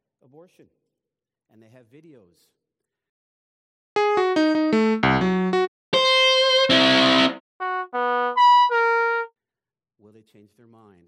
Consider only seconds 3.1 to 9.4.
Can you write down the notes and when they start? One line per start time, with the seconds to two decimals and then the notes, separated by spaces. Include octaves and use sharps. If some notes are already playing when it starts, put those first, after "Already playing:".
3.96 G#4
4.17 F#4
4.36 D#4
4.55 D#4
4.73 A3
5.03 C2
5.21 F#3
5.53 F#4
5.94 C5
6.70 C4 E4
7.60 F#4
7.94 B3
8.37 B5
8.71 A#4